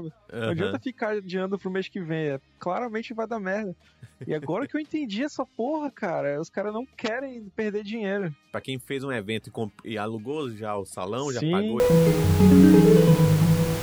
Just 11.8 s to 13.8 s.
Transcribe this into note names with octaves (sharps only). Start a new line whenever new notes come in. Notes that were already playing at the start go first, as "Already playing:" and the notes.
Already playing: B4
E3
D#3 G#4
F#2
F#3 G#4
C#4
F#3
D#4
E3 G#4
A4
E3
B4
D#3 B4
G#2
E3
E3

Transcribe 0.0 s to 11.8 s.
velho. Não adianta ficar adiando pro mês que vem. É, claramente vai dar merda. E agora que eu entendi essa porra, cara, os caras não querem perder dinheiro. Pra quem fez um evento e, comp- e alugou já o salão, já Sim, pagou